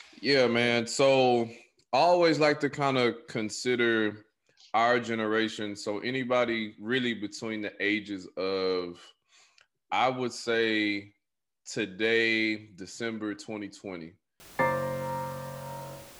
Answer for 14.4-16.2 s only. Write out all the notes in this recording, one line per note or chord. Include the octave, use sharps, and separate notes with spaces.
F#1 C5 A#5 D6 A6 C7